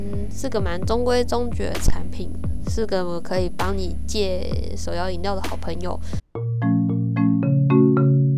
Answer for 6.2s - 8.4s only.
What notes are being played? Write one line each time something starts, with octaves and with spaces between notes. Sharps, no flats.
A#2
F3 A3 C#4
A#2
F3 A3 C#4
C#3
A3 C#4 F#4
C#3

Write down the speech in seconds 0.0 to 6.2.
是个蛮中规中矩的产品，是个我可以帮你戒手摇饮料的好朋友。